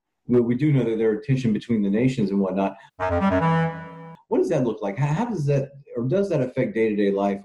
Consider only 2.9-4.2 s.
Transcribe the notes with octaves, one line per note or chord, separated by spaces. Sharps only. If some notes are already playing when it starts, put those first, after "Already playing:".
F#2
F2
G3
F#2
E3